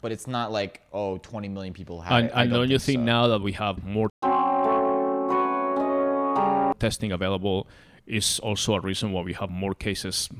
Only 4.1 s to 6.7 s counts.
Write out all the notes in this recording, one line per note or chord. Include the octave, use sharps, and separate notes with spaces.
F#3 C4 C#4
A3
F#4 B4 C#5
C#4 D#5
C#3 G3 A#5